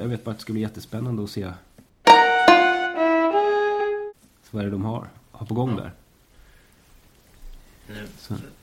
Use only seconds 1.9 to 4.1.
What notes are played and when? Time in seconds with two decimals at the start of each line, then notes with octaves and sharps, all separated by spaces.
2.07 A#4 F#5 A#5
2.48 F4
2.97 E4
3.33 G#4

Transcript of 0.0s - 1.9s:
Jag vet bara att det ska bli jättespännande att se